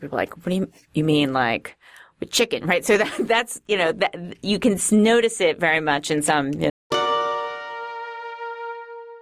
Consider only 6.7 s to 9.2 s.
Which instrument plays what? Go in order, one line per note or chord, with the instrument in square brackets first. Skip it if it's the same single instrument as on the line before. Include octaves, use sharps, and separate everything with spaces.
[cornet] A#4 [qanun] D5 F#5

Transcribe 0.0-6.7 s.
People are like, what do you, you mean like, with chicken, right? So that, that's, you know, that you can notice it very much in some, you